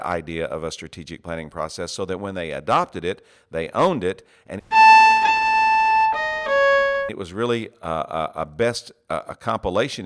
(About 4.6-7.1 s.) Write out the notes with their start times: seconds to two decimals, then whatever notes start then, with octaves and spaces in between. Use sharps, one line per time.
4.73 A5
5.25 A5
6.15 D#5
6.48 C#5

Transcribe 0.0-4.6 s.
idea of a strategic planning process, so that when they adopted it, they owned it, and